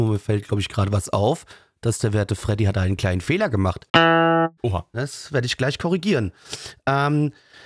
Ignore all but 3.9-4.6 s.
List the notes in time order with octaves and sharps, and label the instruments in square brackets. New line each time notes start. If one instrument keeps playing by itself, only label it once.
[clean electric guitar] E3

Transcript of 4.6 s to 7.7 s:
Oha. Das werde ich gleich korrigieren. Ähm,